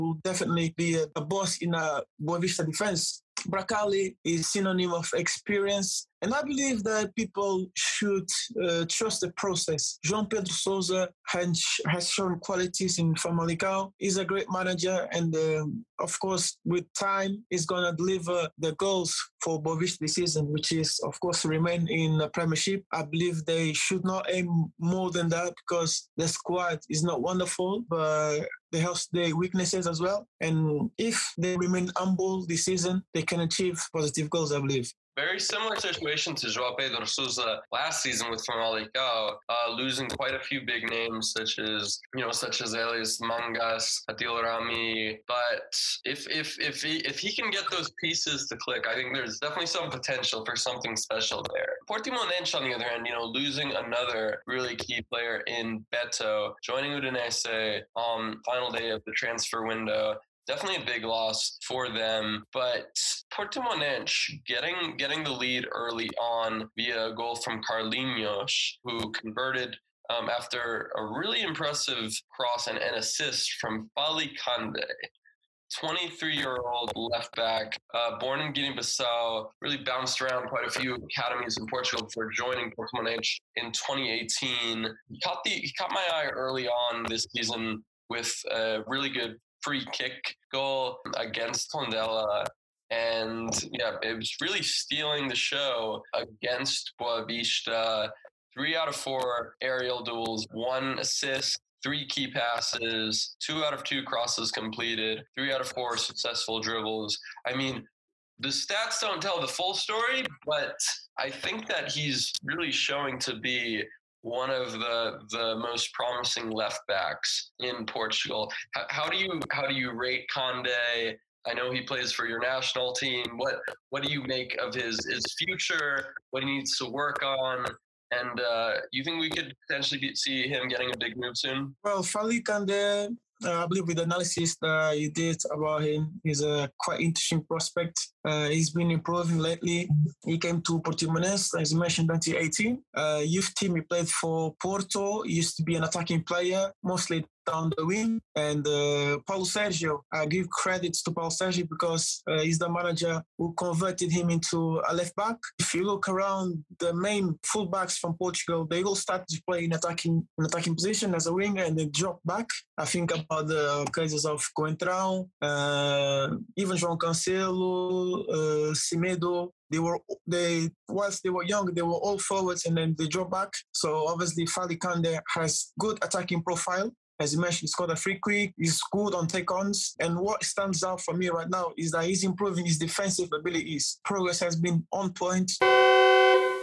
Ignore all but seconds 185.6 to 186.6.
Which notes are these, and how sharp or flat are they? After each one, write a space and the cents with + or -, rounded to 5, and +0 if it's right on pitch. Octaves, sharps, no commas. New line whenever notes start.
F#4 +35 C5 -35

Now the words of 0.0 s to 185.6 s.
will definitely be a, a boss in a Boavista defense. Bracali is synonym of experience and I believe that people should uh, trust the process. João Pedro Sousa has, shown qualities in Famalicão. He's a great manager, and uh, of course, with time, he's going to deliver the goals for Boavista this season, which is, of course, remain in the Premiership. I believe they should not aim more than that because the squad is not wonderful, but they have their weaknesses as well. And if they remain humble this season, they can achieve positive goals, I believe. Very similar situation to João Pedro Sousa last season with Famalicão, uh, losing quite a few big names such as you know such as Elias Mangas, Adil Rami. But if if if he if he can get those pieces to click, I think there's definitely some potential for something special there. Portimonense, on the other hand, you know, losing another really key player in Beto, joining Udinese on final day of the transfer window definitely a big loss for them. But Portimonense getting getting the lead early on via a goal from Carlinhos, who converted um, after a really impressive cross and an assist from Fali Candé. 23 year old left back, uh, born in Guinea Bissau, really bounced around quite a few academies in Portugal before joining Portimonense in 2018. He caught, the, he caught my eye early on this season with a really good free kick goal against Tondela. And yeah, it was really stealing the show against Boavista. Three out of four aerial duels, one assist, three key passes, two out of two crosses completed, three out of four successful dribbles. I mean, the stats don't tell the full story, but I think that he's really showing to be one of the the most promising left backs in Portugal. How, how, do you how do you rate Candé? I know he plays for your national team. What what do you make of his his future? What he needs to work on? And uh, you think we could potentially be, see him getting a big move soon? Well, Fali Candé, uh, I believe with the analysis that you did about him, he's a quite interesting prospect. Uh, he's been improving lately. He came to Portimonense, as you mentioned, 2018. Uh, youth team, he played for Porto. He used to be an attacking player, mostly down the wing. And uh, Paulo Sergio, I give credits to Paulo Sergio because uh, he's the manager who converted him into a left back. If you look around the main fullbacks from Portugal, they all started to play in attacking in attacking position as a winger and they drop back. I think about the cases of Coentrão, uh, even João Cancelo, uh, Semedo, they were they whilst they were young, they were all forwards and then they drop back. So obviously Fali Candé has good attacking profile As you mentioned, he scored a free kick. He's good on take-ons. And what stands out for me right now is that he's improving his defensive abilities. Progress has been on point.